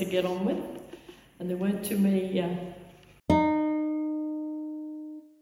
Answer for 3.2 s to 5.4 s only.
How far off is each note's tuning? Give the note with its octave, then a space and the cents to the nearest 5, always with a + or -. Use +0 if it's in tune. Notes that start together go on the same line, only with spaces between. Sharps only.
D#4 -25